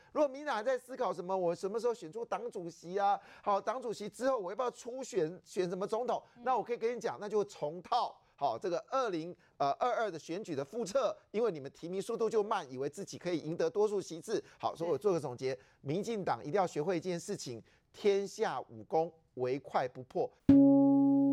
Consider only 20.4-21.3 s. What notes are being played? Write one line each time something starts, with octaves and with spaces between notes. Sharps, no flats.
C#4